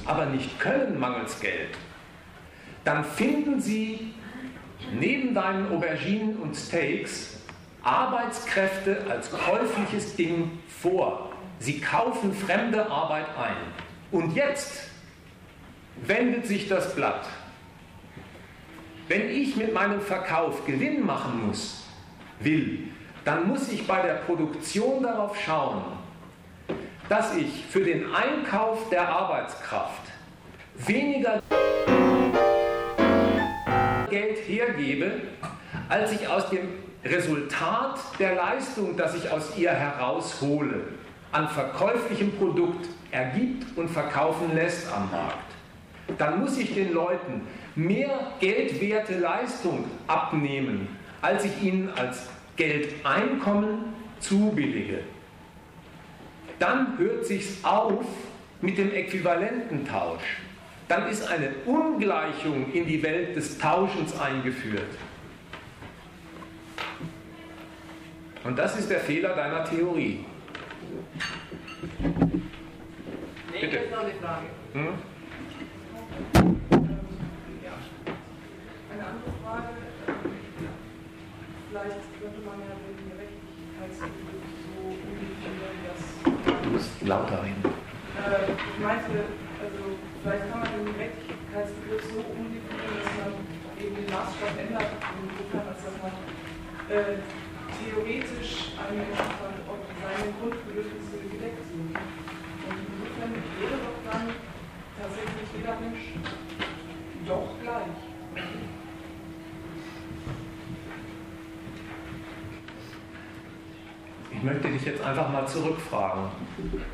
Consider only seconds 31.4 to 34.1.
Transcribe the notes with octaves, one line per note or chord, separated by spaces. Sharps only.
D#4 G#4 A#4 C5 C#5 D#5
G2 A#2 F#3 B3 C4
F4 G#4 A#4 D5 G5
F#2 G#3 A#3 C4 E4 C#5
G#5 A5 A6
G#1 B2 G5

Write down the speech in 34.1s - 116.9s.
Geld hergebe, als ich aus dem Resultat der Leistung, das ich aus ihr heraushole, an verkäuflichem Produkt ergibt und verkaufen lässt am Markt. Dann muss ich den Leuten mehr geldwerte Leistung abnehmen, als ich ihnen als Geldeinkommen zubillige. Dann hört sich's auf, mit dem Äquivalententausch, dann ist eine Ungleichung in die Welt des Tauschens eingeführt. Und das ist der Fehler deiner Theorie. Nee, Bitte. Jetzt noch eine Frage. Hm? Eine andere Frage. Vielleicht könnte man ja den Gerechtigkeitsbegriff so definieren, dass. Du musst lauter reden. Äh, ich meinte, also vielleicht kann man den Gerechtigkeitsbegriff so umdefinieren, dass man eben den Maßstab ändert, insofern, als dass man äh, theoretisch einen Menschen von, ob seine Grundbedürfnisse gedeckt sind. Und insofern wäre doch dann tatsächlich jeder Mensch doch gleich. Ich möchte dich jetzt einfach mal zurückfragen